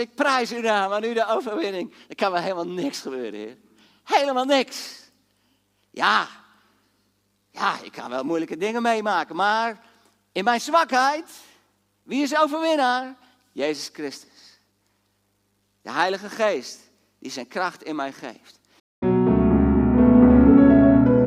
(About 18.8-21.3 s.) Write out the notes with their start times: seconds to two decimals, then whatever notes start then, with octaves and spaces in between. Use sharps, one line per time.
19.02 B2 F#3
19.26 C#2 A3
19.50 C#2
19.74 B2
19.94 B3
19.98 B2 A3
20.14 B3
20.22 C#2
20.30 C#4
20.46 C#2 A4
20.57 C#5
20.69 B2 E5
20.82 C#5
20.94 B2
21.06 B4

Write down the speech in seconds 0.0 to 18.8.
Ik prijs u naam aan u de overwinning. Er kan wel helemaal niks gebeuren, Heer. Helemaal niks. Ja, ja, ik kan wel moeilijke dingen meemaken, maar in mijn zwakheid, wie is overwinnaar? Jezus Christus. De Heilige Geest, die zijn kracht in mij geeft.